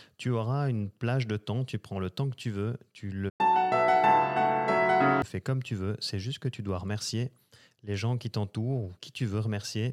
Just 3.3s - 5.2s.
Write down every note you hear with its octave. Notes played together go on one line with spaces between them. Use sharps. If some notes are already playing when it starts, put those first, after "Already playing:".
F#3 A5
F#5
B2 E5
F#5
C#2 A5
A3 F#5
F#3 E5
F#5
C#3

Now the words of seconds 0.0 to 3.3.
Tu auras une plage de temps, tu prends le temps que tu veux, tu le